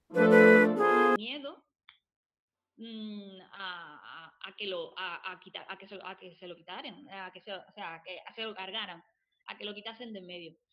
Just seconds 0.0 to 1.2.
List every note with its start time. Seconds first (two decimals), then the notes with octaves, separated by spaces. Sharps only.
0.15 F3 A3 D4 A4 B4
0.30 B4
0.77 B3 F4 G#4 A4 C5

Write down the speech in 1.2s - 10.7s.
miedo mm, a, que lo a, quitar, a, que se, a que se lo quitaran, a que se, o sea, a que se lo cargaran, a que lo quitasen de en medio.